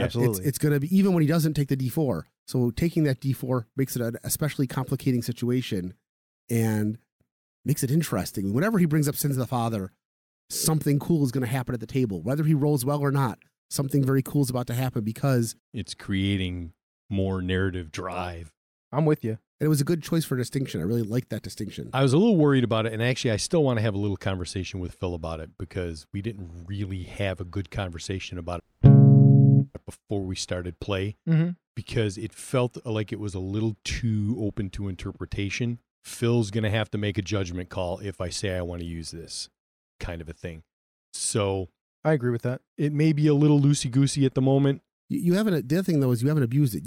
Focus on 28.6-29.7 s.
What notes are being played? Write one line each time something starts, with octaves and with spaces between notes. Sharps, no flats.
A#2 C#3 G#3